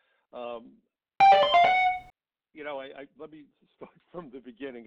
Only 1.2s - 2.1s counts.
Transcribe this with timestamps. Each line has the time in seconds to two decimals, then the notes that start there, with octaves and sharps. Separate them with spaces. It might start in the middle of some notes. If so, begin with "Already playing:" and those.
1.21 G5
1.32 D5
1.43 C6
1.54 F5
1.65 F#5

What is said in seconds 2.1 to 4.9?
you know, I, I let me start from the beginning.